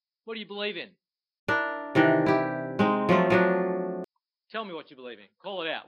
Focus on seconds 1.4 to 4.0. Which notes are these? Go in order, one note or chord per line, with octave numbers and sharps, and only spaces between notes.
D4 E4 A#4
C3 D#3 E3 D4
E4 G4
G#3 C4 D#4
F3 F#3 A3 F4
F3 F#3 D4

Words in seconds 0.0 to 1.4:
What do you believe in?